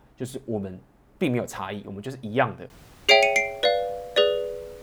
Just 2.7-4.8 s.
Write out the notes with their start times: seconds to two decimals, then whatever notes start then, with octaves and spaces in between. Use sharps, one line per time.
3.09 G#4 C#5 E5 G5 C7 D7
3.23 C#7 D#7
3.36 C7 D7
3.63 B4 D5 F5
4.16 G#4 B4 D5